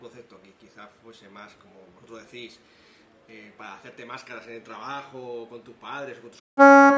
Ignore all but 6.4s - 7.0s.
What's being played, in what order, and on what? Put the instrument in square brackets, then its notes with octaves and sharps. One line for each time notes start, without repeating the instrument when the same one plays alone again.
[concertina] C#4